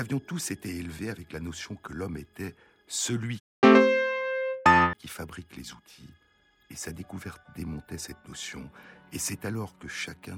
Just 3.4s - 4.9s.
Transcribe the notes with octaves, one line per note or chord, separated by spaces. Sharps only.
A3 C4 G4
C5
F2 A5 D#6 A6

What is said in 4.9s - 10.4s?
qui fabrique les outils, et sa découverte démontait cette notion, et c'est alors que chacun